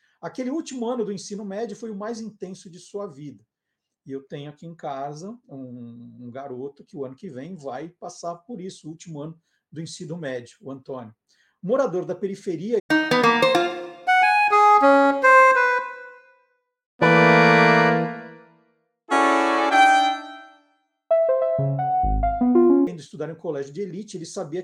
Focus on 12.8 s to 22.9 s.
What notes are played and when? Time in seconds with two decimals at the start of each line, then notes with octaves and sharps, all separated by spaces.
12.90 D#4
13.11 B3
13.23 A#3
13.42 C5
13.55 F4
14.08 F#5
14.22 G#5
14.51 G#4
14.82 C#4
15.23 C5
15.56 B4
17.02 E3 A3 A#3 B4 D5
19.10 C#4 E4 F#4 G#4 A4 D5
19.70 D4 D#4 E5 G5
21.11 E5
21.29 C5
21.42 E5
21.59 C#3
21.79 F#5
22.03 G#1
22.23 F5
22.41 B3
22.55 F4
22.70 C#4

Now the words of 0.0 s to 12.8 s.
Aquele último ano do ensino médio foi o mais intenso de sua vida. E eu tenho aqui em casa um, um garoto que o ano que vem vai passar por isso, o último ano do ensino médio, o Antônio. Morador da periferia,